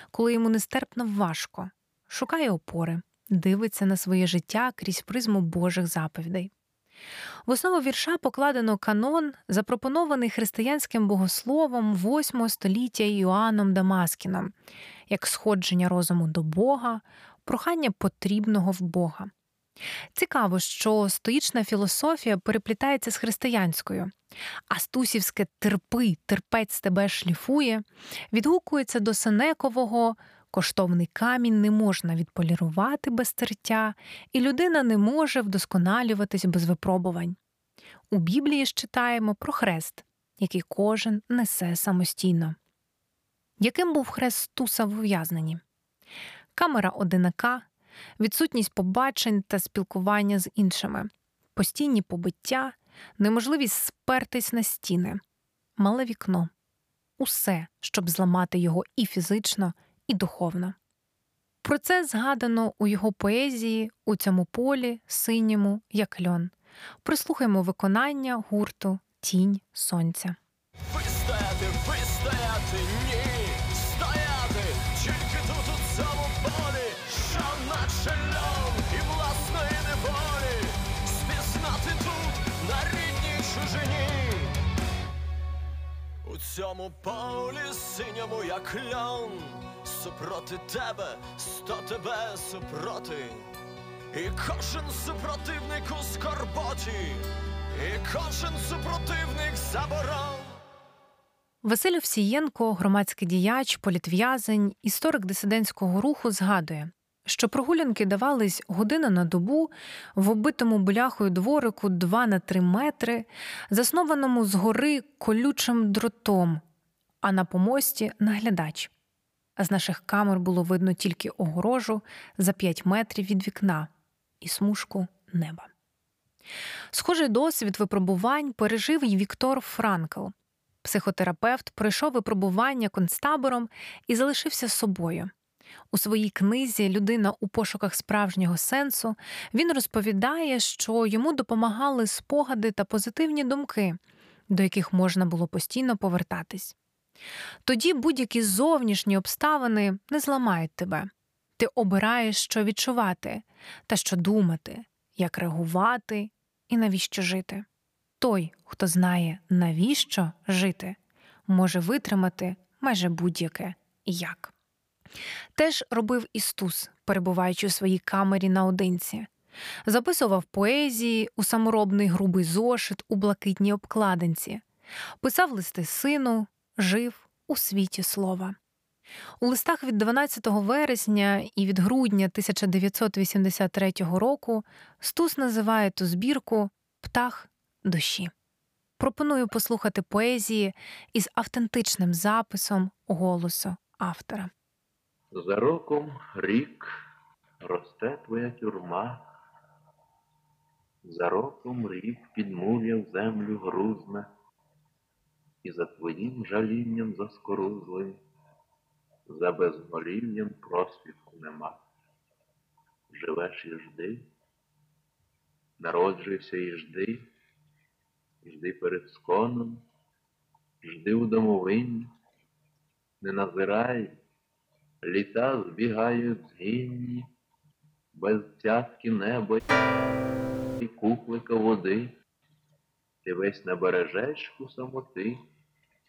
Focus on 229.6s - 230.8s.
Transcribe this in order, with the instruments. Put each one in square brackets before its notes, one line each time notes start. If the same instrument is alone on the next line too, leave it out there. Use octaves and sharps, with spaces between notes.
[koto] A2 C3 E4 A#4 B4 D5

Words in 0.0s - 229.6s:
коли йому нестерпно важко, шукає опори, дивиться на своє життя крізь призму Божих заповідей. В основу вірша покладено канон, запропонований християнським богословом VIII століття Іоанном Дамаскіном, як сходження розуму до Бога, прохання потрібного в Бога. Цікаво, що стоїчна філософія переплітається з християнською, а стусівське терпи, терпець тебе шліфує, відгукується до Сенекового коштовний камінь не можна відполірувати без тертя, і людина не може вдосконалюватись без випробувань. У Біблії ж читаємо про хрест, який кожен несе самостійно. Яким був хрест Стуса в ув'язненні? Камера одинака, відсутність побачень та спілкування з іншими, постійні побиття, неможливість спертись на стіни, мале вікно усе, щоб зламати його і фізично, і духовно. Про це згадано у його поезії у цьому полі, синьому, як льон. Прислухаймо виконання гурту Тінь сонця. Вистояти, вистояти, ні, що наче льон і власної неволі, спізнати тут на рідній чужині. У цьому полі синьому, як льон, супроти тебе, сто тебе супроти. І кожен супротивник у скорботі, і кожен супротивник заборон. Василь Овсієнко, громадський діяч, політв'язень, історик дисидентського руху, згадує, що прогулянки давались година на добу в оббитому бляхою дворику 2 на 3 метри, заснованому згори колючим дротом, а на помості наглядач. А з наших камер було видно тільки огорожу за 5 метрів від вікна і смужку неба. Схожий досвід випробувань пережив й Віктор Франкл. Психотерапевт пройшов випробування концтабором і залишився собою. У своїй книзі Людина у пошуках справжнього сенсу він розповідає, що йому допомагали спогади та позитивні думки, до яких можна було постійно повертатись. Тоді будь-які зовнішні обставини не зламають тебе. Ти обираєш, що відчувати та що думати, як реагувати і навіщо жити. Той, хто знає, навіщо жити, може витримати майже будь-яке як. Теж робив Істус, перебуваючи у своїй камері наодинці, записував поезії у саморобний грубий зошит у блакитній обкладинці, писав листи сину, жив у світі слова. У листах від 12 вересня і від грудня 1983 року Стус називає ту збірку Птах душі. Пропоную послухати поезії із автентичним записом голосу автора. За роком рік росте твоя тюрма, за роком рік підмур'я землю грузне, і за твоїм жалінням заскорузлим, за безголів'ям просвітку нема. Живеш і жди, народжуйся і жди, жди перед сконом, жди у домовині, не назирай. Літа збігають згінні, без цятки неба